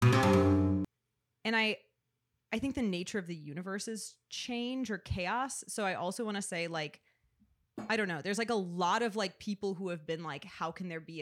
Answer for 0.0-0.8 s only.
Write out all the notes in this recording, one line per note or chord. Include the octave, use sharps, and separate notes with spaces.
B2
C3
G2
F#2